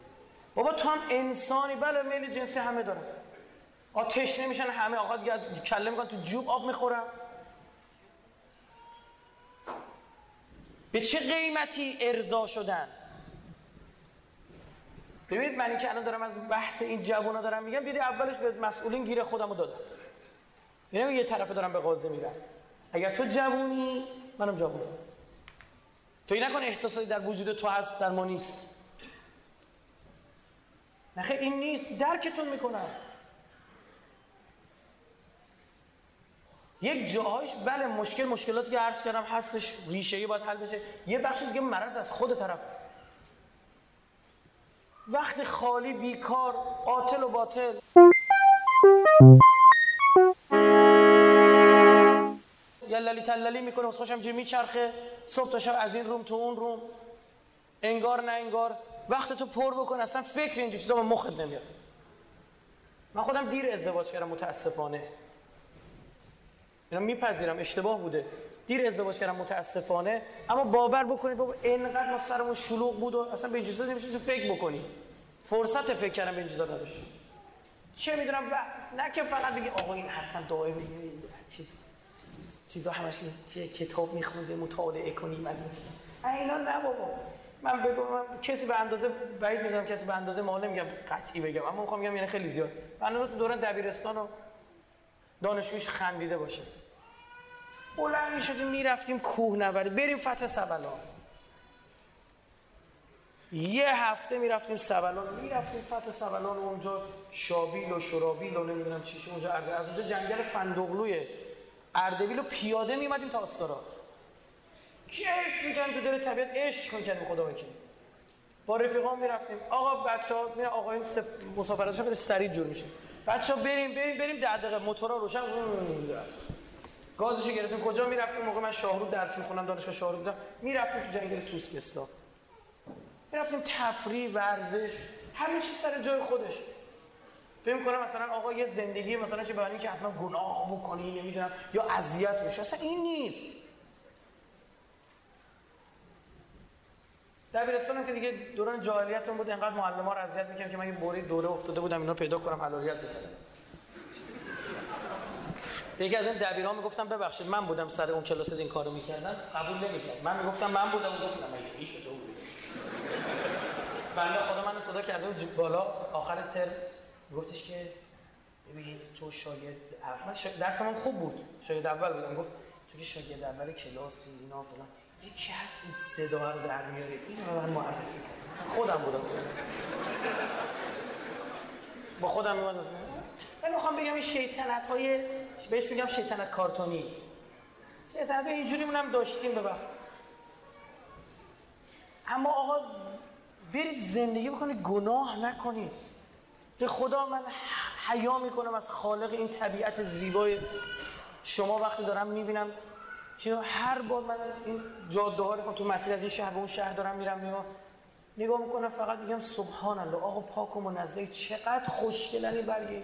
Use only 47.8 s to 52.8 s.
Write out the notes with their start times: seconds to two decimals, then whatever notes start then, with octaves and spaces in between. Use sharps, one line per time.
47.96 F4
48.11 C7
48.30 G5
48.67 C6
48.83 G4
49.05 D#5
49.20 C3
49.40 C6
49.72 A#6
49.99 C#6
50.16 F#4
50.52 G#3 C#4 E4 G#4